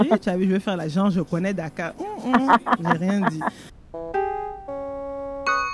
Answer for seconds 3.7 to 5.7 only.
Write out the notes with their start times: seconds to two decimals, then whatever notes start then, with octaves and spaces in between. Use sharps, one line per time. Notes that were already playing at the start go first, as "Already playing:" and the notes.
3.94 E3
4.14 G4 G#4
4.68 C#4
5.47 B4 C#6 D#6 F#6 C#7